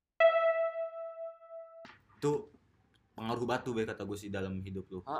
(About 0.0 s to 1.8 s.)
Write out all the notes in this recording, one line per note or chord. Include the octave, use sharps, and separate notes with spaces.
E5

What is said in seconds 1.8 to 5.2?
Itu pengaruh batu be kata gue sih dalam hidup lu